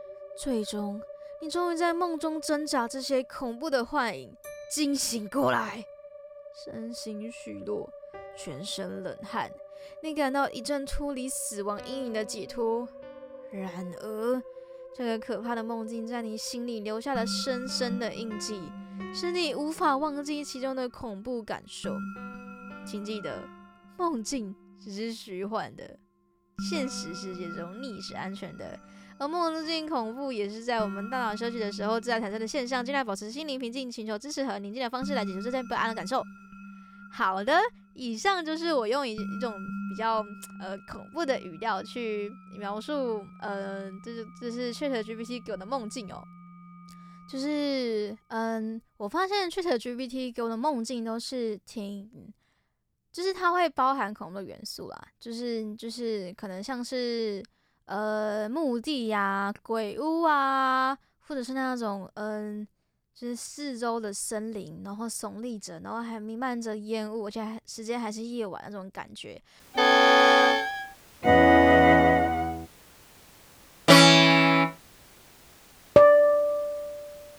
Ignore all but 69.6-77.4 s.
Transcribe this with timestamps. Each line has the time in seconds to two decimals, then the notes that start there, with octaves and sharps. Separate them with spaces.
69.78 B3 C#4 A4 G5 G#6
71.25 E2 E3 C#4 B4 D#5 F#5
73.88 E3 C#4
75.96 D5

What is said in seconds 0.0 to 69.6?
最终，你终于在梦中挣扎这些恐怖的幻影，惊醒过来，身心虚弱，全身冷汗，你感到一阵脱离死亡阴影的解脱。然而，这个可怕的梦境在你心里留下了深深的印记，使你无法忘记其中的恐怖感受。请记得，梦境只是虚幻的，现实世界中你是安全的。而梦境恐怖也是在我们大脑休息的时候自然产生的现象。尽量保持心灵平静，寻求支持和宁静的方式来解决这些不安的感受。好的，以上就是我用一一种比较 呃恐怖的语调去描述，呃，就是这是 ChatGPT 给我的梦境哦。就是嗯，我发现 ChatGPT 给我的梦境都是挺，就是它会包含恐怖的元素啦，就是就是可能像是呃墓地呀、鬼屋啊，或者是那种嗯。就是四周的森林，然后耸立着，然后还弥漫着烟雾，而且还时间还是夜晚那种感觉。